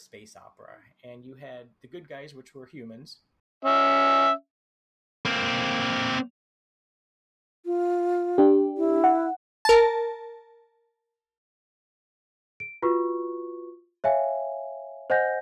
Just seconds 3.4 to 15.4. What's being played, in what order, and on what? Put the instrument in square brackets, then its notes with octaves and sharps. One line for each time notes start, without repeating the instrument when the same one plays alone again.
[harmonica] C#4 E5
[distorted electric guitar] A#3 C4
[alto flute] F4
[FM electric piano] D4 G4
[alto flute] E4
[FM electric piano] F#5
[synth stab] A#4 A5
[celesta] D7
F4 F#4 B4 C#6
C#5 E5 F5 G#5
C5 D#5 F#5 G#5 G6 A#6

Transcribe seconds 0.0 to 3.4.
space opera, and you had the good guys, which were humans.